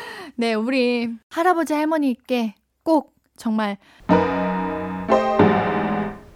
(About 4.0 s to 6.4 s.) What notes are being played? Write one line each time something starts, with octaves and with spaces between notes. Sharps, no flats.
F#2 D#4 A#4 B4
A3 G4 C5 D#5
A1 E2 G#2 F#3 G3